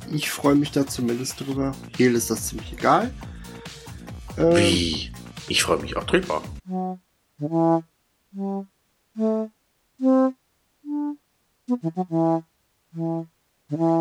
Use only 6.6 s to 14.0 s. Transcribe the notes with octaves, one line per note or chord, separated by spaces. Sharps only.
F#3
D3
E3
G3
A3
C4
D4
B3
E3
F#3
E3
E3
D3
E3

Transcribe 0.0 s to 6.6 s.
Ich freue mich da zumindest drüber. Hier ist das ziemlich egal. Ähm, Wie? Ich freue mich auch drüber.